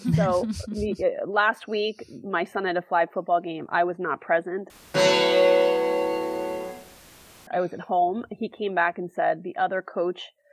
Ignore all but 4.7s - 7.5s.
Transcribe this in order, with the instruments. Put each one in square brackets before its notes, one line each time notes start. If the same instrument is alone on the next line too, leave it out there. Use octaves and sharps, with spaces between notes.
[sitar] A2 F#3 B3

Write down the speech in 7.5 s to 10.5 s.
I was at home. He came back and said the other coach